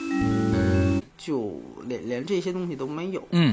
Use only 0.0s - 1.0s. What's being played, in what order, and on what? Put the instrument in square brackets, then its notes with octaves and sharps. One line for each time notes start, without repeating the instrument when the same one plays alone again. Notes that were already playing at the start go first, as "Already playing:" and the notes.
Already playing: [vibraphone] C#4 E4
G3
[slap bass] A2
[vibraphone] F#4
[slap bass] F#2 [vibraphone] C#5
[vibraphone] C#4